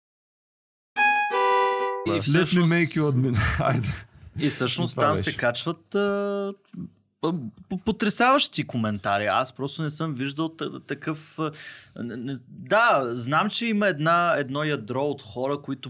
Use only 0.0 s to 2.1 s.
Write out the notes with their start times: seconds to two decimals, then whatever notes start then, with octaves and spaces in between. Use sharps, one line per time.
0.97 G#5
1.31 G4 B4